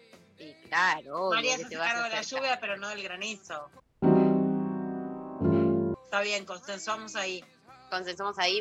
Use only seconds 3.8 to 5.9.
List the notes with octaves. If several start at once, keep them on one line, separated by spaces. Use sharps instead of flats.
E3 G3 C4 D#4 F#4
G2 E3 A3 C#4 F4